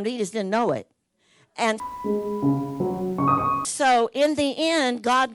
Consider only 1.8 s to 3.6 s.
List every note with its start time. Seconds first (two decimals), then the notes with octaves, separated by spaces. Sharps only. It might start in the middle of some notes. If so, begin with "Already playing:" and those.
Already playing: B5
2.04 G#3
2.42 C#3
2.80 F#3
3.18 C#3 C#6
3.28 D#6
3.38 C#6